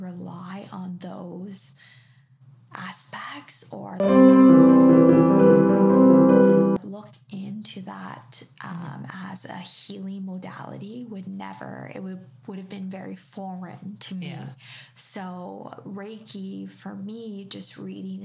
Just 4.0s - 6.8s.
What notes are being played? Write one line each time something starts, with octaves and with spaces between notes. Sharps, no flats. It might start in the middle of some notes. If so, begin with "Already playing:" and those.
Already playing: G3 D5
C4
C4
E3
C4
E3
E3
G3
B4
E3
G3
C4
E3
G3 B4
E3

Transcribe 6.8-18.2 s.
look into that um, as a healing modality would never it would would have been very foreign to me yeah. so reiki for me just reading